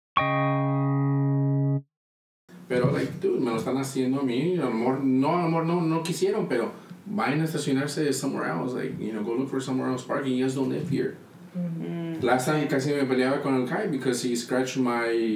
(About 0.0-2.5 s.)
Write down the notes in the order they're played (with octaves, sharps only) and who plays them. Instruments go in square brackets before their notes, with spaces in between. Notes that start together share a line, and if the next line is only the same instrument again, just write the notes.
[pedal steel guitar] C#3 D#5 G5 C#6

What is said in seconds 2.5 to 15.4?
Pero, like, dude, me lo están haciendo a mí. A lo no, a lo mejor no, no quisieron, pero vayan a estacionarse somewhere else. Like, you know, go look for somewhere else parking. You guys don't live here. Mm-hmm. Last time casi me peleaba con el Kai because he scratched my